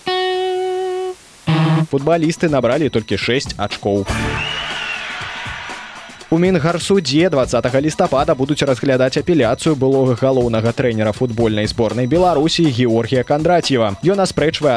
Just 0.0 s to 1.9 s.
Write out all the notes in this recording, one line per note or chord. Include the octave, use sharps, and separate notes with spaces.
F#4
D#3 E3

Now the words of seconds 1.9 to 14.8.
футбалісты набралі толькі 6 ачкоў Bye. У мінгарсудзе 20 лістапада будуць разглядаць апеляцыю былога галоўнага трэнера футбольнай зборнай беларусі георгія кандраціва ён аспрэчвае